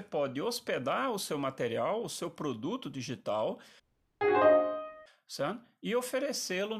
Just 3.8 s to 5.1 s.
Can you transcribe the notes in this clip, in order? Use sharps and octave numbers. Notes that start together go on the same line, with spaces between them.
G#4
F#4
C5
D#5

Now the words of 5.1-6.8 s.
certo? e oferecê-lo